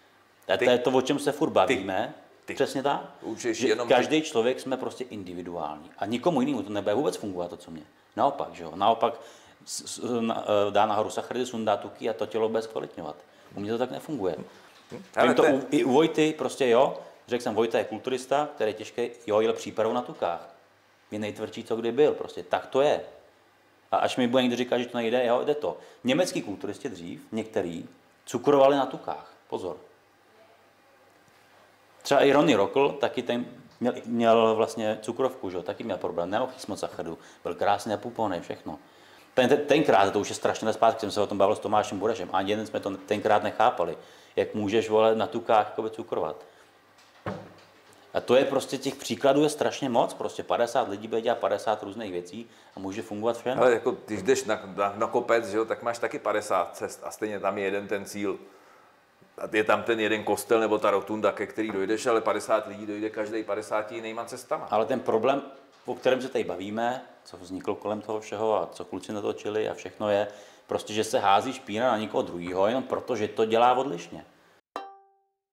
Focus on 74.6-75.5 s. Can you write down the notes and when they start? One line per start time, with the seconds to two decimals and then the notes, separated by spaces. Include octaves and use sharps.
74.76 G4